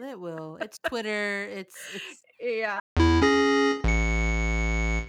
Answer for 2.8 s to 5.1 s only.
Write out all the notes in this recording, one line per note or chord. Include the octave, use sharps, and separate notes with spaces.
E2 E4
C#4 G#4 A#6
A1 C#7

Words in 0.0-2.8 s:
It will. It's Twitter. It's it's yeah.